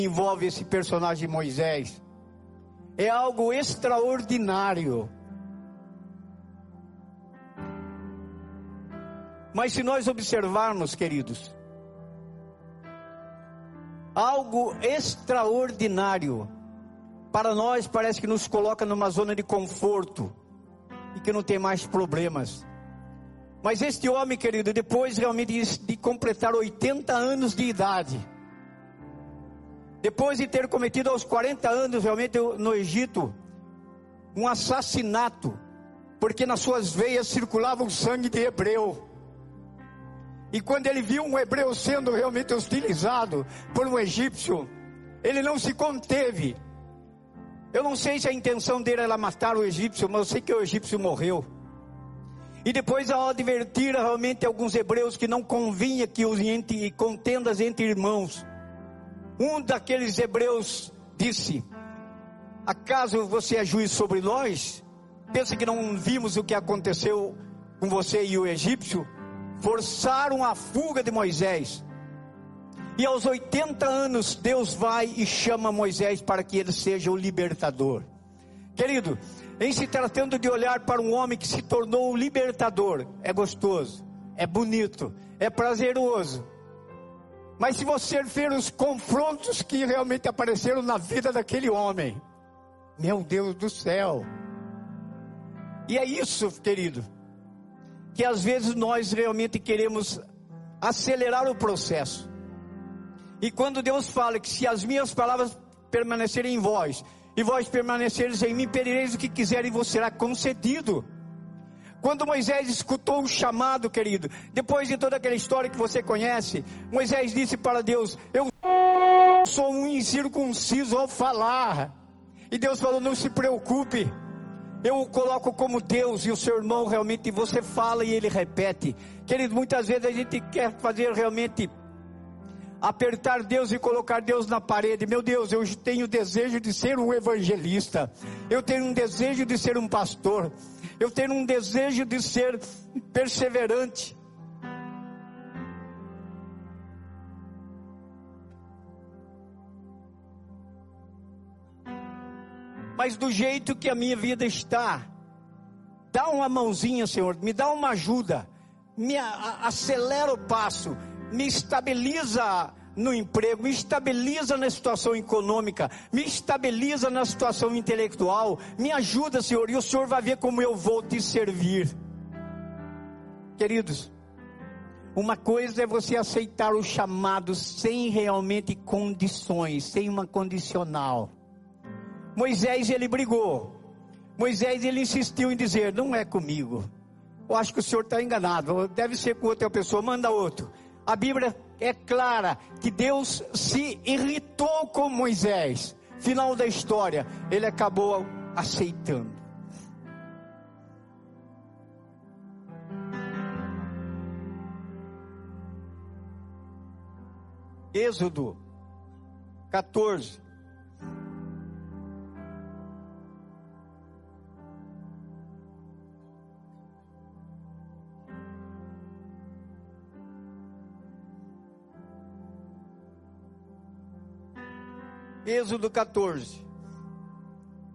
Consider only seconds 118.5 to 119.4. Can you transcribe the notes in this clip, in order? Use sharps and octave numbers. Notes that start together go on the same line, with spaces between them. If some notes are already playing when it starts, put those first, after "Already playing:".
F#4
F#4